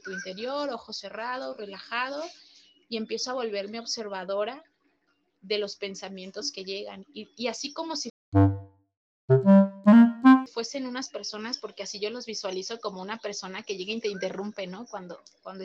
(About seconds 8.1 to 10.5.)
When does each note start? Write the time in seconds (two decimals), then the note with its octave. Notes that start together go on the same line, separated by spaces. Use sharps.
8.35 G2
9.30 C3
9.46 G3
9.87 G#3
9.93 A#3
10.25 C4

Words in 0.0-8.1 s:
tu interior, ojo cerrado, relajado, y empiezo a volverme observadora de los pensamientos que llegan. Y, así como si